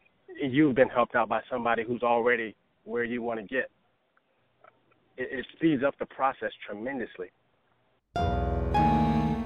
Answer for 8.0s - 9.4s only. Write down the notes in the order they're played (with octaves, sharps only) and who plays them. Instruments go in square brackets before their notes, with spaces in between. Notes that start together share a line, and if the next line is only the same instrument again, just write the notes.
[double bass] B1 E2 [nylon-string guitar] F5
[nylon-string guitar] D#3 G#5 [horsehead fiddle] A3 A#3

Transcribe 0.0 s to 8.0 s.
you've been helped out by somebody who's already where you want to get. It, it speeds up the process tremendously